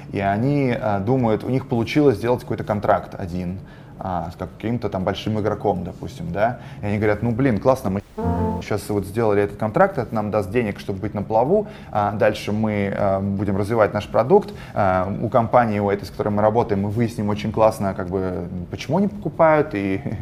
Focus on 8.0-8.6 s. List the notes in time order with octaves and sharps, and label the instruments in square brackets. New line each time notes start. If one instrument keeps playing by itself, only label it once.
[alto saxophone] A3
[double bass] F2 [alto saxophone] A#3
[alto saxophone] A3